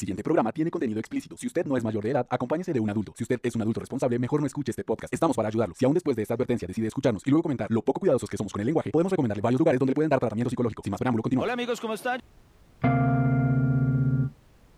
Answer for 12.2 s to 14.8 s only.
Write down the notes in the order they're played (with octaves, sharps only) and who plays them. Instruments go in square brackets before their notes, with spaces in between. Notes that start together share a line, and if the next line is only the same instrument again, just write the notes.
[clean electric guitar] D2 C3 A#3 F5